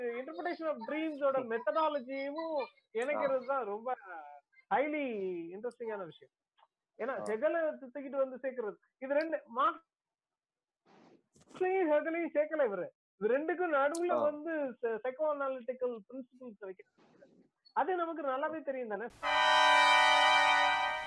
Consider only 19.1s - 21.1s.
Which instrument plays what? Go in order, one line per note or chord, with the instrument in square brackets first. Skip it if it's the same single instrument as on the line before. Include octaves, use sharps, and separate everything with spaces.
[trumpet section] D4 D#5 F#5 G5 A#5 B5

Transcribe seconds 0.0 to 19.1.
இன்டர்பிரேஷன் ஆஃப் ட்ரீம்ஸோட மெத்தடாலஜியும் இணைக்கிறது தான் ரொம்ப ஹைலி இன்ட்ரெஸ்டிங்கான விஷயம். ஏன்னா ஹெகலை தூக்கிட்டு வந்து சேர்க்கிறது. இது ரெண்டு மார்க்ஸையும் ஹெகலையும் சேர்க்கல இவரு. இது ரெண்டுக்கும் நடுவுல. வந்து சைக்கோ அனாலிட்டிக்கல் பிரின்சிபிள்ஸ் வைக்க அது நமக்கு நல்லாவே தெரியும் தானே?